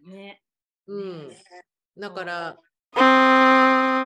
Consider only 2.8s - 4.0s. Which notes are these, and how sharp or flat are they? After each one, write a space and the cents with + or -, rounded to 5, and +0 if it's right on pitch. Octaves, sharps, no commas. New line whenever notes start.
C4 +0 D#6 +0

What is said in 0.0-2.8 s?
ね。うん。ね、だから